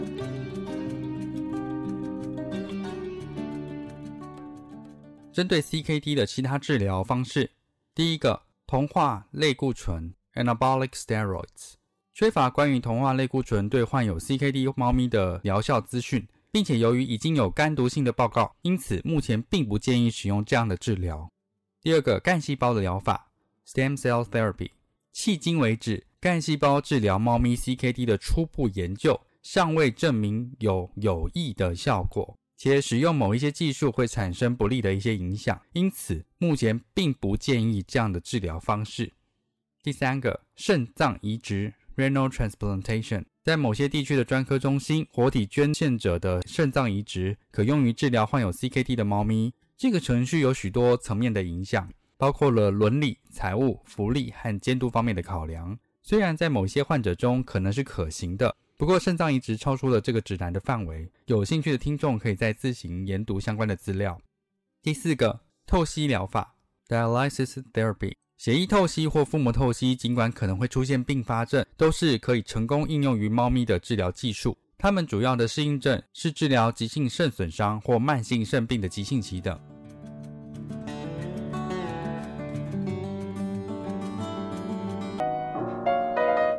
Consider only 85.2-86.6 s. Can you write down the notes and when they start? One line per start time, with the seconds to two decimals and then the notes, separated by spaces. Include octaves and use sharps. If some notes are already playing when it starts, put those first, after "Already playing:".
Already playing: G#1 F#2 D#3 F#3 B4 D#5 F#5
85.55 A#1 A#2 F#3
85.86 C#5 F5
86.16 B4 D#5
86.28 F5
86.37 D#5